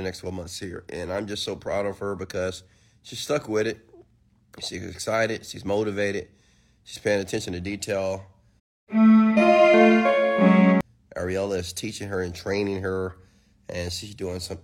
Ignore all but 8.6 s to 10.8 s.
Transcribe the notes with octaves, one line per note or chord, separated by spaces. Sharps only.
A3
F4 D#5
A3
C#5
F#3 G#3 C#4